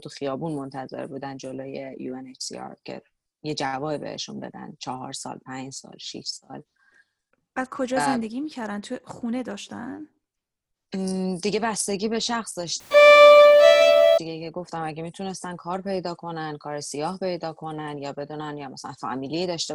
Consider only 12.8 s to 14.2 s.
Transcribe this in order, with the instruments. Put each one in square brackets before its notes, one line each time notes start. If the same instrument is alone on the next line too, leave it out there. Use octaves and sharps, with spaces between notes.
[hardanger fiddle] D5
E5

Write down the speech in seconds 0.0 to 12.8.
تو خیابون منتظر بودن جلوی UNHCR که یه جواب بهشون بدن. چهار سال پنج سال شیش سال. بعد کجا زندگی می‌کردن؟ تو خونه داشتن؟ دیگه بستگی به شخص داشت